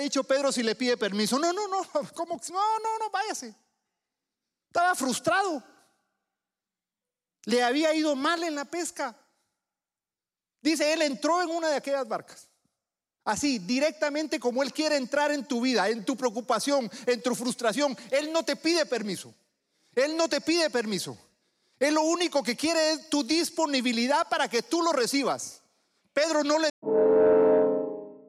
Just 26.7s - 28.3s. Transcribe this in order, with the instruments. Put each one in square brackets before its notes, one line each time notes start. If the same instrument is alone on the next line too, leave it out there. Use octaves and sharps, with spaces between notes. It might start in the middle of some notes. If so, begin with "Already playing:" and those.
[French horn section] D3 E3 G#3 C4 D#4 A4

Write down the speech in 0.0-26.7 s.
dicho Pedro si le pide permiso? No, no, no, ¿cómo? No, no, no, váyase. Estaba frustrado. Le había ido mal en la pesca. Dice, él entró en una de aquellas barcas. Así, directamente como Él quiere entrar en tu vida, en tu preocupación, en tu frustración. Él no te pide permiso. Él no te pide permiso. Él lo único que quiere es tu disponibilidad para que tú lo recibas. Pedro no le